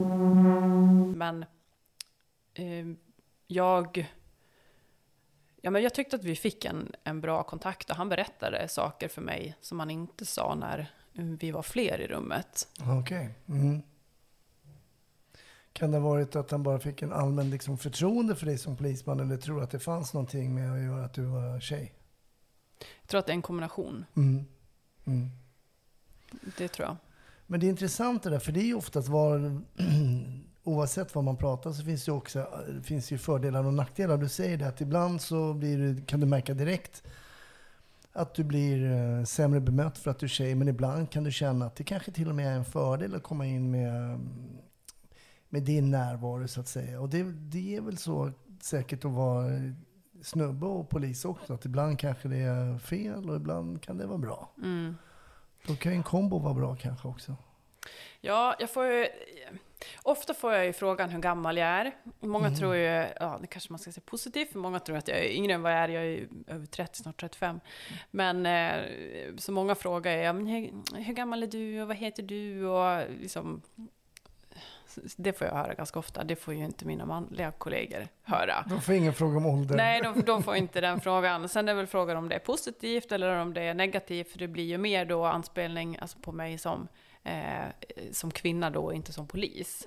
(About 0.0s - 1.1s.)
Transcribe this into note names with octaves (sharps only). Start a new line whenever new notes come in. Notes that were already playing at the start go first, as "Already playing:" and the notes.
Already playing: F#3
F#3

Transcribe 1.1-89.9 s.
Men eh, jag... Ja, men jag tyckte att vi fick en, en bra kontakt och han berättade saker för mig som han inte sa när vi var fler i rummet. Okej. Mm. Kan det ha varit att han bara fick en allmän liksom, förtroende för dig som polisman eller tror att det fanns någonting med att göra att du var tjej? Jag tror att det är en kombination. Mm. Mm. Det tror jag. Men det är intressant det där, för det är ju oftast var, oavsett vad man pratar så finns det också finns ju fördelar och nackdelar. Du säger det att ibland så blir du, kan du märka direkt att du blir eh, sämre bemött för att du är tjej. Men ibland kan du känna att det kanske till och med är en fördel att komma in med, med din närvaro så att säga. Och det, det är väl så säkert att vara snubbe och polis också. Att ibland kanske det är fel och ibland kan det vara bra. Mm. Då kan en kombo vara bra kanske också. Ja, jag får ju... Ofta får jag ju frågan hur gammal jag är. Många Mm. tror ju, ja det kanske man ska säga positivt, för många tror att jag är yngre än vad jag är. Jag är ju över 30, snart 35. Men eh, så många frågar ja, men hur, hur gammal är du och vad heter du? Och liksom, det får jag höra ganska ofta. Det får ju inte mina manliga kollegor höra. De får ingen fråga om ålder. Nej, de, de får inte den frågan. Sen är väl frågan om det är positivt eller om det är negativt. För det blir ju mer då anspelning alltså på mig som, eh, som kvinna då, inte som polis.